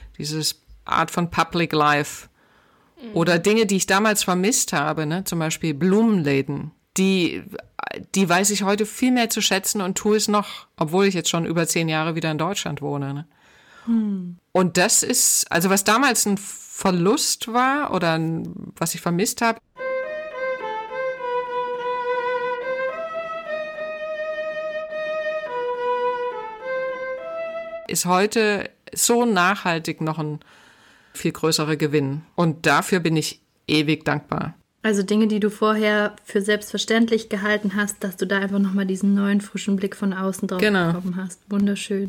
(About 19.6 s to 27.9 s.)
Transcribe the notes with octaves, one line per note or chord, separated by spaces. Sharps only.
C5
D#5
C5
A4
C5
B4
B4
B4
C5
E5
D#5
D#5
D#5
B4
B4
A4
C5
C5
E5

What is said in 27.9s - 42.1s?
ist heute so nachhaltig noch ein viel größerer Gewinn. Und dafür bin ich ewig dankbar. Also Dinge, die du vorher für selbstverständlich gehalten hast, dass du da einfach nochmal diesen neuen frischen Blick von außen drauf Genau. bekommen hast. Wunderschön.